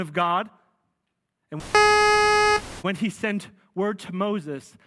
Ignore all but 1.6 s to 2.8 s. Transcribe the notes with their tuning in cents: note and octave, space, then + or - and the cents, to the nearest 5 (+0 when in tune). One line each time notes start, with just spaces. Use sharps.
G#4 +20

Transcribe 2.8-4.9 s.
when he sent word to Moses,